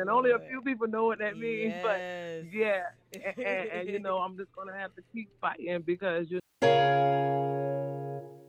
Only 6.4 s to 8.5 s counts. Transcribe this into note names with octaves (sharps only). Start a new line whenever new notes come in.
C#3 F4 G#4 A#4 C#5 F5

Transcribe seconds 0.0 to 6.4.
And only a few people know what that means. But Yes. yeah, and, and, and you know, I'm just gonna have to keep fighting because you